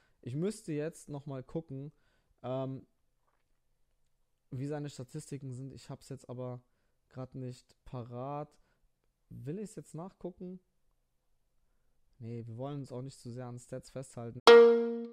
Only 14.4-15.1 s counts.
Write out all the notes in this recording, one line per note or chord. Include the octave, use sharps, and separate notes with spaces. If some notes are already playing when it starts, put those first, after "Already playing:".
A#3